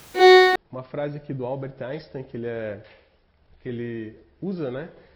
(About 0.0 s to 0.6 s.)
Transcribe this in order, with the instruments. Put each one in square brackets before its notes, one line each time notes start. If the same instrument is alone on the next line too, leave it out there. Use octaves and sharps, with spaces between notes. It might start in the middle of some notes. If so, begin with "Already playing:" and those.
[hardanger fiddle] F#4